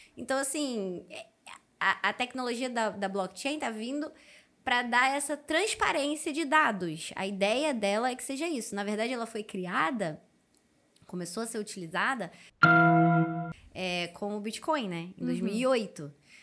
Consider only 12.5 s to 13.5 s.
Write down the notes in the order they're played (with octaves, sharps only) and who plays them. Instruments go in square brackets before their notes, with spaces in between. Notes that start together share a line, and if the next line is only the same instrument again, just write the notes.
[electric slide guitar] E3 [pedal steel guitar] F5 F6